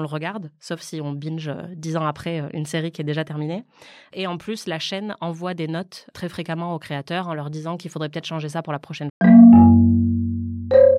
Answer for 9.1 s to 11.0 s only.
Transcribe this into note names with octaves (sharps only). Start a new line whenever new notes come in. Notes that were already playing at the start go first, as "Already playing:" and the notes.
F#3 A#3
F#2
C5 C#5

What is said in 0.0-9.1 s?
on le regarde, sauf si on binge euh, dix ans après euh, une série qui est déjà terminée. Et en plus, la chaîne envoie des notes très fréquemment aux créateurs en leur disant qu'il faudrait peut-être changer ça pour la prochaine